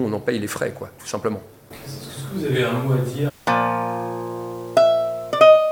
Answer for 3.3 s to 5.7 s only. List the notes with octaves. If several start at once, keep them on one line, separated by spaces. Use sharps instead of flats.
A#2 F3
E5
D5
D#5